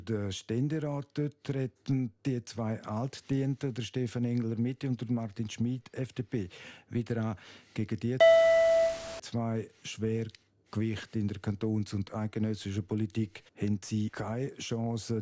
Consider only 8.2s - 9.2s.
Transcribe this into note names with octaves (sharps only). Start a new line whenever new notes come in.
E5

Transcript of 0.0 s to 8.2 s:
den Ständerat. Dort treten die zwei Altdienten, der Stefan Engler Mitte und der Martin Schmid, FDP, wieder an. Gegen die